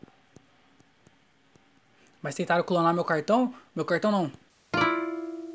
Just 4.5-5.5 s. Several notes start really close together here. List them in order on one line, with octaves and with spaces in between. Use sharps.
F4 D5 E4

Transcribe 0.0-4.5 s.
Mas tentaram clonar meu cartão. Meu cartão não.